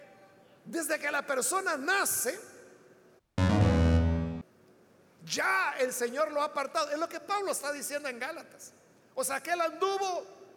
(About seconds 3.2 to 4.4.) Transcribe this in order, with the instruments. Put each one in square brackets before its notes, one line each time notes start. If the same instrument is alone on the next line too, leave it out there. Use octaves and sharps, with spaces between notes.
[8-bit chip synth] F#2
G#2
E2